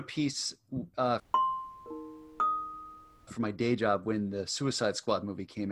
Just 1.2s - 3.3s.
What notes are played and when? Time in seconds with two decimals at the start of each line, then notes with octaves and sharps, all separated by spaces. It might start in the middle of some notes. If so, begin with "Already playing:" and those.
1.34 C6
1.86 D#4 A#4
2.40 D#6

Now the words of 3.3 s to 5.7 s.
for my day job when the suicide squad movie came